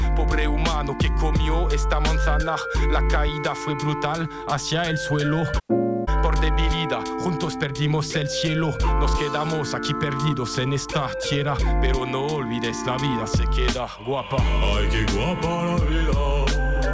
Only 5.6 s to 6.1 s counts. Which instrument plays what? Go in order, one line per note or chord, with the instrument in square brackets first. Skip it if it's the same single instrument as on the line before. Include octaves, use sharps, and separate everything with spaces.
[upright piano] A#2 G#3 C#4 F4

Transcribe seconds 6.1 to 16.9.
por debilidad. Juntos perdimos el cielo, nos quedamos aquí perdidos en esta tierra, pero no olvides la vida se queda guapa. Ay, qué guapa la vida.